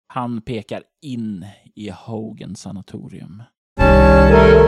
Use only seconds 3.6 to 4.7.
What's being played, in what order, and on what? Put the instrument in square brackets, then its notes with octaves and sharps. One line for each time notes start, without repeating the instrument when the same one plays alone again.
[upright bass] C2 D#3 [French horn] G3 [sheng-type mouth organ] C#4 A5
[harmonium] A3 A4 A#4 [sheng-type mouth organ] G#5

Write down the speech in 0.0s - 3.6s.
Han pekar in i Hogan sanatorium,